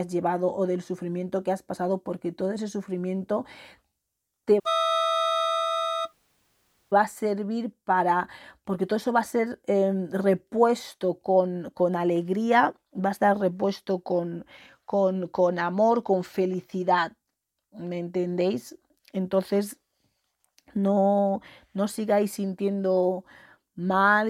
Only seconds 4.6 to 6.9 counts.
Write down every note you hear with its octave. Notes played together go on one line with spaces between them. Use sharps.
E5 D#6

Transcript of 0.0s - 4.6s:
has llevado o del sufrimiento que has pasado porque todo ese sufrimiento te